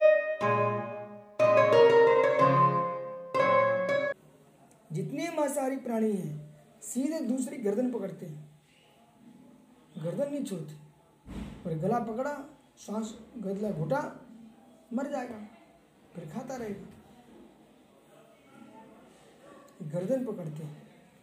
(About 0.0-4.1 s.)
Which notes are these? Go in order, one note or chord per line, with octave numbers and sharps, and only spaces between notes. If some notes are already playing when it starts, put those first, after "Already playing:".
Already playing: D#5
A#2 G#3
A#2 G#3 D#5
C#5
A#4
A#4
C5
C#5
C#3 F3 G#3 C5
C5
A#2 F#3 C#5
C#5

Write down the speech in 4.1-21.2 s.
जितने मांसाहारी प्राणी हैं, सीधे दूसरी गर्दन पकड़ते हैं। गर्दन नहीं छोड़ते। और गला पकड़ा, सांस गदला घुटा, मर जाएगा, फिर खाता रहेगा। गर्दन पकड़ते हैं।